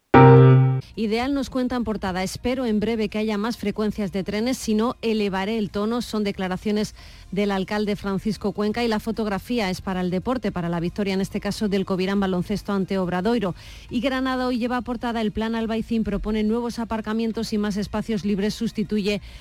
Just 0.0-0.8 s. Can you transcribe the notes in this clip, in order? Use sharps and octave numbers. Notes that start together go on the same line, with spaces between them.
C3 G4 A#4